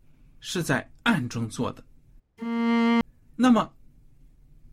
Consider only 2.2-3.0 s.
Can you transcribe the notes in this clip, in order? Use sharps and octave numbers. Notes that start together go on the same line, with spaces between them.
A#3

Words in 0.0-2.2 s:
是在暗中做的。